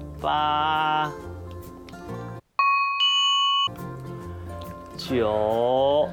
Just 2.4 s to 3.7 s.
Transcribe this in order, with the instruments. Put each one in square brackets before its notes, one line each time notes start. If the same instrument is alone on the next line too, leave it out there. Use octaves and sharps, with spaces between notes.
[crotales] C#6
F#7